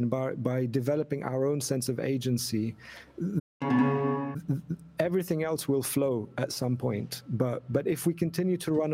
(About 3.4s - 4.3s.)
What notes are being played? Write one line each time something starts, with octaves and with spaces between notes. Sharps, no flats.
C#3
B2
C#3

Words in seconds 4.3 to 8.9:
everything else will flow at some point. But but if we continue to run